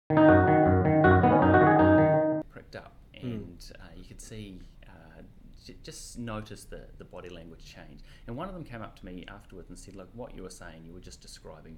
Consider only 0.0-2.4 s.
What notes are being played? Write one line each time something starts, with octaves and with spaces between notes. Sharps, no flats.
D#3
D#4
F#2 F#4
D#3
F#2
D#3
F#2 F#4
D#3 B3
C#4
F#2 D#4
F#4
D#3
G#4
F#2 D#4
D#3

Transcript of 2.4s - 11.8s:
pricked up, and uh, you could see uh, j- just notice the the body language change. And one of them came up to me afterwards and said, "Look, what you were saying, you were just describing